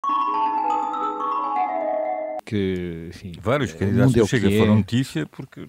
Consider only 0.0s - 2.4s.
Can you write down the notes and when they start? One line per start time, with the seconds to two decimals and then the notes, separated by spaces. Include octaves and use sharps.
0.04 C#6
0.09 D#4 B5
0.21 B5
0.28 G#4
0.34 A5
0.46 D#4 A5
0.58 G#5
0.64 B4
0.70 D#6
0.83 D#4 D#6
0.93 E6
1.01 G#4 D#6
1.20 D#4 C#6
1.32 B5
1.39 C#5
1.44 G#5
1.56 D#4 F#5
1.69 E5
1.75 G#4
1.81 D#5
1.93 D#4 D#5
2.05 F#5
2.12 C#5
2.18 D#5